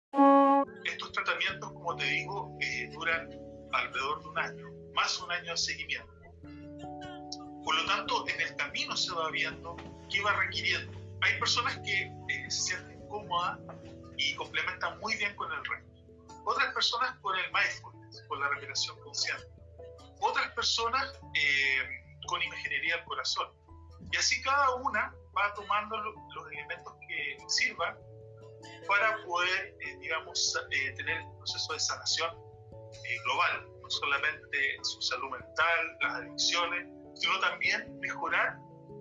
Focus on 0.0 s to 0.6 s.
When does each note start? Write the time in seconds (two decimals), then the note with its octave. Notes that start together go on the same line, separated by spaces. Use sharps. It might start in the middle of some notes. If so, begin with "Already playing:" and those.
0.15 C#4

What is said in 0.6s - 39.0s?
Estos tratamientos, como te digo, duran alrededor de un año, más un año de seguimiento. Por lo tanto, en el camino se va viendo qué va requiriendo hay personas que eh, se sienten cómodas y complementan muy bien con el resto. Otras personas con el mindfulness, con la respiración consciente. Otras personas eh, con imaginería del corazón. Y así cada una va tomando los elementos que sirvan para poder, eh, digamos, tener el proceso de sanación global, no solamente su salud mental, las adicciones, sino también mejorar